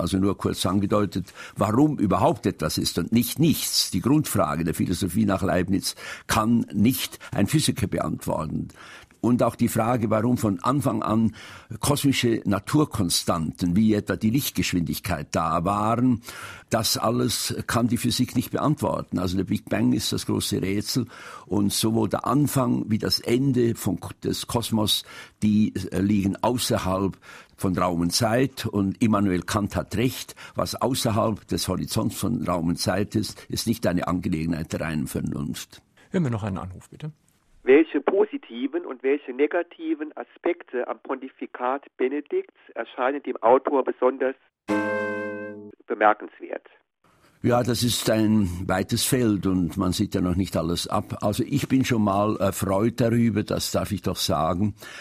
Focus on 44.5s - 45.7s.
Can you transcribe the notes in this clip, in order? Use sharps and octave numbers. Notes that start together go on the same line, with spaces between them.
G#2 A3 C5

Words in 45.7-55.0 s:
bemerkenswert? Ja, das ist ein weites Feld und man sieht ja noch nicht alles ab. Also ich bin schon mal erfreut darüber, das darf ich doch sagen,